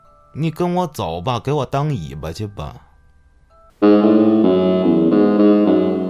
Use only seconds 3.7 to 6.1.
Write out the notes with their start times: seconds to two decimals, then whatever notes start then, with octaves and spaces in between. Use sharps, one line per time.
3.82 G#2
4.03 A2
4.44 F#2
4.84 E2
5.11 G#2
5.39 G#2
5.66 F#2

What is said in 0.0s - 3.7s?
你跟我走吧，给我当尾巴去吧。